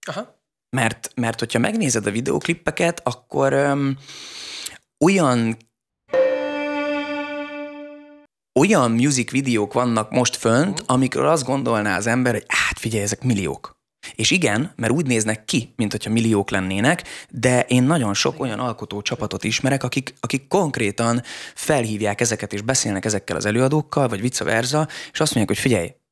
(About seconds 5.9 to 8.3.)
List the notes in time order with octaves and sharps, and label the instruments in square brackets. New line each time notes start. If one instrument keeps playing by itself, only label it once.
[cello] D4 [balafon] C5